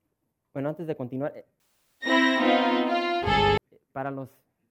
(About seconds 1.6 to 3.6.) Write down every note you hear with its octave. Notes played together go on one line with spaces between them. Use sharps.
C4 E4 A#6
B3 C4 D#4 F4
F4
G1 C#2 G#4 A4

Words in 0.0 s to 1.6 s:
Bueno, antes de continuar, eh,